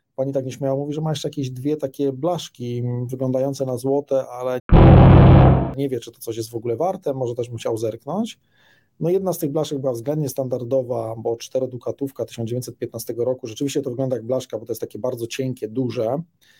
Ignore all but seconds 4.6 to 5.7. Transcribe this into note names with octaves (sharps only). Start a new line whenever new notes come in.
F1 C2 F#2 E3